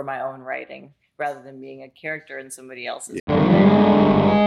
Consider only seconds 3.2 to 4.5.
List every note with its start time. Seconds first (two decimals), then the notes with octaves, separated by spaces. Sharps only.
3.28 G2 D3
3.36 D#3
3.45 G1 F3
3.53 G3
3.61 G1 G#3
3.77 D3
3.93 G2
4.08 G1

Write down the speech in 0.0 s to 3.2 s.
my own writing rather than being a character in somebody else's